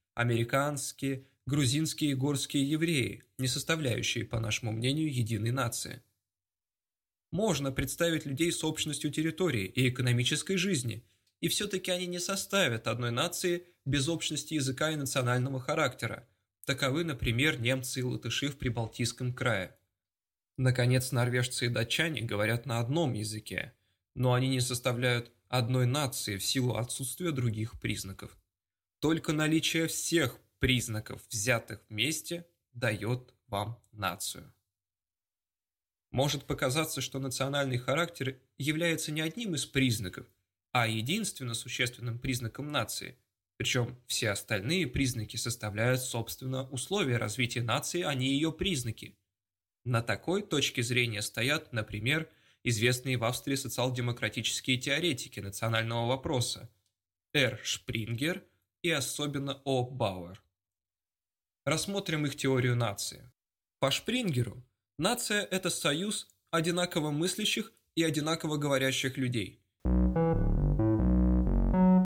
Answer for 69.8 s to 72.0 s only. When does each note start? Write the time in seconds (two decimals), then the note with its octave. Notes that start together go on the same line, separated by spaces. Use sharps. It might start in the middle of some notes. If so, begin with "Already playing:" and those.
69.85 B1
70.16 E3
70.33 D1
70.57 G1
70.79 A2
70.99 B1
71.46 F#1
71.74 F#3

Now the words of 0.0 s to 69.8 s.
американские, грузинские и горские евреи, не составляющие, по нашему мнению, единой нации. Можно представить людей с общностью территории и экономической жизни, и все-таки они не составят одной нации без общности языка и национального характера, Таковы, например, немцы и латыши в Прибалтийском крае. Наконец, норвежцы и датчане говорят на одном языке, но они не составляют одной нации в силу отсутствия других признаков. Только наличие всех признаков, взятых вместе, дает вам нацию. Может показаться, что национальный характер является не одним из признаков, а единственно существенным признаком нации– причем все остальные признаки составляют, собственно, условия развития нации, а не ее признаки. На такой точке зрения стоят, например, известные в Австрии социал-демократические теоретики национального вопроса Р. Шпрингер и особенно О. Бауэр. Рассмотрим их теорию нации. По Шпрингеру, нация– это союз одинаково мыслящих и одинаково говорящих людей.